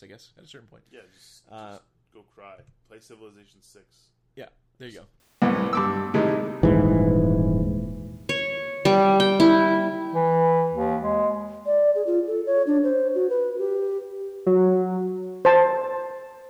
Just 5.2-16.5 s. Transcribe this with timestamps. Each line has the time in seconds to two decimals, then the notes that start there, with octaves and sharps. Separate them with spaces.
5.42 C2 A2 B3
5.73 G2 D6 E6
6.14 A2 C3 D#3 G#3
6.63 D#1 G#2 E3
8.29 C#5
8.85 G3
9.20 G5
9.40 E4
10.14 E3
10.74 D#2
11.02 G#3
11.66 D5
11.95 G#4
12.07 F4
12.27 A4
12.46 C#5
12.67 D4
12.84 C5
13.15 F#4
13.30 B4
13.59 G4
14.46 F#3
15.45 C5 A5